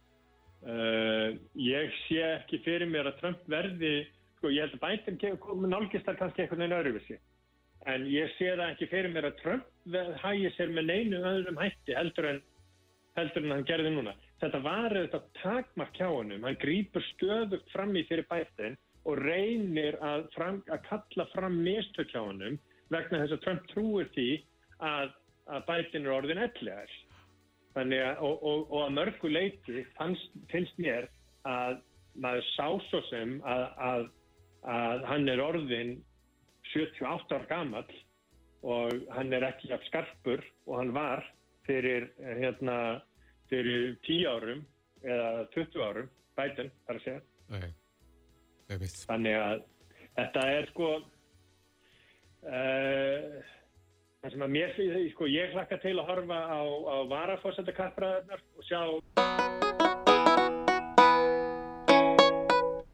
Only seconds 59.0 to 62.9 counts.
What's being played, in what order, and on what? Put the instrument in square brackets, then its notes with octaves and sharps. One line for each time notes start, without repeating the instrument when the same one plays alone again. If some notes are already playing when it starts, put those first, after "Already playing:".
[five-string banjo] F#3 B3 C#5
B4
G#4
E4
F#4
E3 B3 G#4
E4
F#4
F#4
E3 B3 B4
E3 C#4 C#5
C#5
B4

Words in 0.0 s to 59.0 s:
Uh, ég sé ekki fyrir mér að Trump verði, sko ég held að bæntinn nálgist þar kannski einhvern veginn öðruvissi. En ég sé það ekki fyrir mér að Trump hægir sér með neinu öðrum hætti heldur en, heldur en hann gerði núna þetta var auðvitað takmark hjá honum, hann grýpur stöðugt fram í fyrir bættin og reynir að, fram, að kalla fram mistök hjá honum vegna þess að Trump trúir því að, að bættin er orðin ellegar. Að, og, og, og að mörgu leiti finnst mér að maður sá svo sem að, að hann er orðin 78 ár gammal og hann er ekki af skarpur og hann var fyrir hérna fyrir 10 árum eða 20 árum, bætun þar að segja okay. þannig að þetta er sko uh, það sem að mér sko, ég hlakka til að horfa á, á varafórsættakappræðarnar og sjá